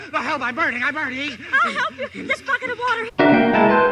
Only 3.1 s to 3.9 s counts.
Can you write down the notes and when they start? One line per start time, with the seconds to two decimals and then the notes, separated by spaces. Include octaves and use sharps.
3.19 D4 F#4 A#4 E5
3.32 A#3 G5
3.53 G#3 E4 A5
3.69 B4 A5 C6 G6